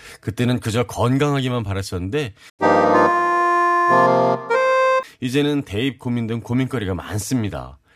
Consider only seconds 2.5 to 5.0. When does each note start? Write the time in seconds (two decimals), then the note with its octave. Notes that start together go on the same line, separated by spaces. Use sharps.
2.61 G2 F3 A#3 D#4 G4
2.94 F4
3.89 C3 F3 A#3
4.50 A#4
4.54 C5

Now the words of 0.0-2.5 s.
그때는 그저 건강하기만 바랐었는데